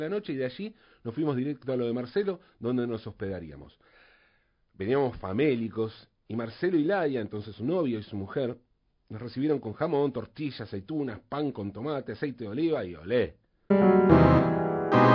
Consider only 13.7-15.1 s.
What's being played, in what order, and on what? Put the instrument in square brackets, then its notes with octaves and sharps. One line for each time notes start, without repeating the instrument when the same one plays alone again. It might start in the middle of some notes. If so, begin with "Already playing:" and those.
Already playing: [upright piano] G3 G#3
F#3
[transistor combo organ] E2 C3 D#3 [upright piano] E3
[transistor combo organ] B2 G#3 C4 D#4 G4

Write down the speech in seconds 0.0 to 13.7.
la noche y de allí nos fuimos directo a lo de Marcelo, donde nos hospedaríamos. Veníamos famélicos y Marcelo y Laia, entonces su novio y su mujer, nos recibieron con jamón, tortillas, aceitunas, pan con tomate, aceite de oliva y olé